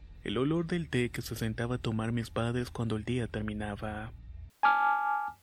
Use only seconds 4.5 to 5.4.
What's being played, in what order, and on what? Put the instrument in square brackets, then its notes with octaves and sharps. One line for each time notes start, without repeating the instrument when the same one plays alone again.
[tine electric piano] G#5 A5 D6 F6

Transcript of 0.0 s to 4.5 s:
el olor del té que se sentaba a tomar mis padres cuando el día terminaba.